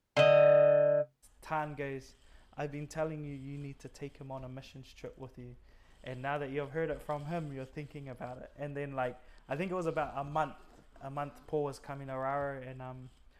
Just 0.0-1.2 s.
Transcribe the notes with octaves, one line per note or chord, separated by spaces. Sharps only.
D3 D#5